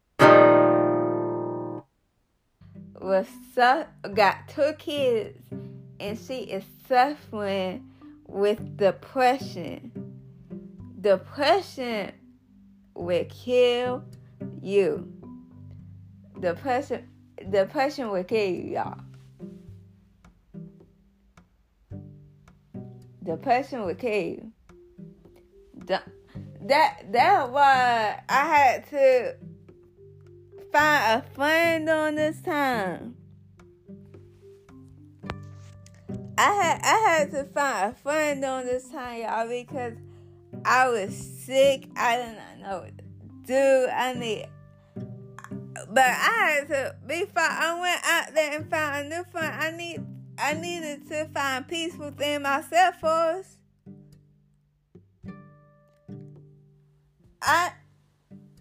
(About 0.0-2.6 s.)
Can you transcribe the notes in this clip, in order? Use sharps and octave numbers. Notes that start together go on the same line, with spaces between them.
A#2 D#3 F3 G3 A3 D#4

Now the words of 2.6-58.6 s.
was su- got two kids and she is suffering with depression. Depression will kill you. Depression depression will kill you, y'all. Depression will kill you. That that why I had to find a friend on this time. I had I had to find a friend on this time, y'all, because I was sick. I did not know what to do. I need, but I had to before I went out there and found a new friend. I need I needed to find peace within myself first. I